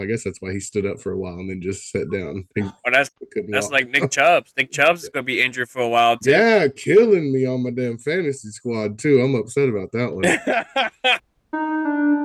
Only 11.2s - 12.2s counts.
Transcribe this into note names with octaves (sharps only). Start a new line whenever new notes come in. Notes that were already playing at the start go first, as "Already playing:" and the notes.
D#4
D4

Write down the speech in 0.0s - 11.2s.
I guess that's why he stood up for a while and then just sat down. He Oh, that's that's walk. like Nick Chubbs. Nick Chubbs is gonna be injured for a while too. yeah, killing me on my damn fantasy squad too. I'm upset about that one.